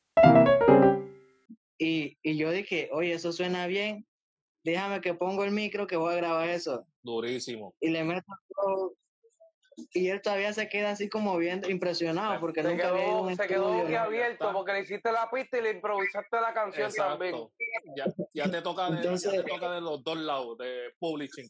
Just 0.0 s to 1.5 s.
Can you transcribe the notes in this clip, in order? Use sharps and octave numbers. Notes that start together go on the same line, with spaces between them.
E5
C3 E3 A#3 F5
E5
C#5
A#4
C#3 G3 C4 G#4
G4